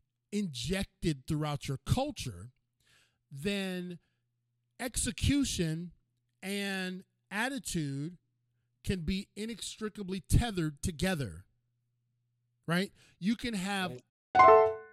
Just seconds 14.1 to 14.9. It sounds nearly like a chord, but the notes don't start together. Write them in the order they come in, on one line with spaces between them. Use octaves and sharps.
F#5 C6 E5 A4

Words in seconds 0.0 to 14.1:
injected throughout your culture, then execution and attitude can be inextricably tethered together right you can have right.